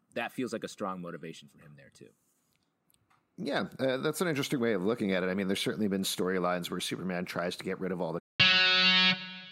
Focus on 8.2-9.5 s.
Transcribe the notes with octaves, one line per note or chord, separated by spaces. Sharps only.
F#3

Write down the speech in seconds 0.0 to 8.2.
That feels like a strong motivation for him there too. Yeah, uh, that's an interesting way of looking at it. I mean, there's certainly been storylines where Superman tries to get rid of all the